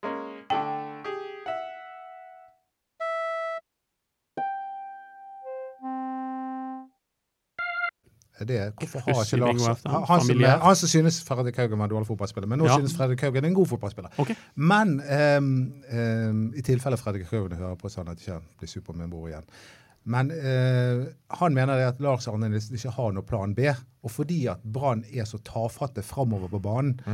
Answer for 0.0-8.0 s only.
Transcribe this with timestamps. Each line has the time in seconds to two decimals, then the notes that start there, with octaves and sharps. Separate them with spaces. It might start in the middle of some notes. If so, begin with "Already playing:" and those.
0.03 G#3 A#3 C#4
0.50 D3 A3 D4 G5
1.04 G4 G#4
1.46 E5 F#5
3.00 E5
4.37 G5
5.44 C5
5.81 C4
7.59 F5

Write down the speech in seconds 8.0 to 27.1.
Det, hvorfor har ikke Lars han, han, som, han som synes Fredrik Haugen var en dårlig fotballspiller, men nå Ja. synes Fredrik Haugen er en god fotballspiller. Okay. Men um, um, i tilfelle Fredrik Haugen hører på sånn at ikke han blir sur på min bror igjen. Men eh, han mener det at Lars Arne Nilsen ikke har noe plan B. Og fordi at Brann er så tafatte framover på banen,